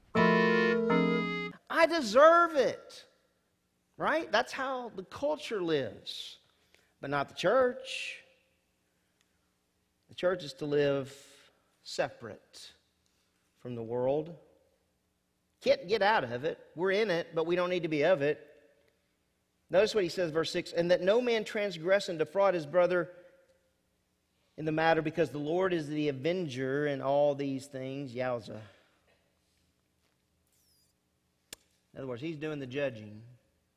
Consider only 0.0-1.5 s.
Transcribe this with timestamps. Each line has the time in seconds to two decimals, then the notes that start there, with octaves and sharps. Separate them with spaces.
0.15 F3 A3 F4 F#4 A#4 E5 B5 C6
0.90 F3 C4 D4 G#4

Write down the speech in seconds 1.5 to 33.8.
I deserve it. Right? That's how the culture lives, but not the church. The church is to live separate from the world. Can't get out of it. We're in it, but we don't need to be of it. Notice what he says, verse 6 and that no man transgress and defraud his brother in the matter, because the Lord is the avenger in all these things. Yowza. In other words, he's doing the judging.